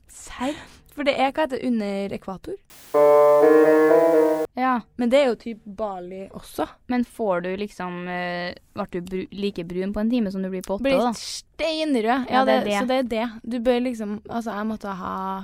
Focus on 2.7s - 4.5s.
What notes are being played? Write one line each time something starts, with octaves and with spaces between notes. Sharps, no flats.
D3
D#3
D#3
E3
D#3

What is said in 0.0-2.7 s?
Serr? For det er hva heter under ekvator.